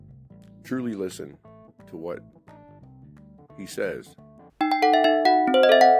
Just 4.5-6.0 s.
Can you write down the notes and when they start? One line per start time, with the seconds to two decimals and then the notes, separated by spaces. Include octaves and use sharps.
4.61 D#4 G5
4.71 G5
4.82 A4 F#5
4.94 E5
5.04 D#4 E5
5.25 F#4 F#5
5.48 C4
5.54 C5
5.63 D#5
5.69 A4 E5
5.81 F#5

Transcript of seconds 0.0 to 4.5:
truly listen to what he says,